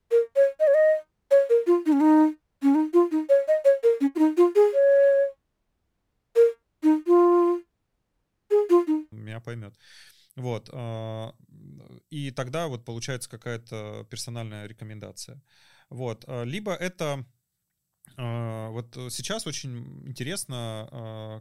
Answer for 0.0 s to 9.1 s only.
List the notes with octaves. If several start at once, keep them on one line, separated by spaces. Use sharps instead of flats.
A#4
C#5
D#5
C#5
D#5
C#5
A#4
F4
D#4
C#4
D#4
C#4
D#4
F4
D#4
C#5
D#5
C#5
A#4
C#4
F4
D#4
F4
G#4
C#5
A#4
D#4
F4
G#4
F4
D#4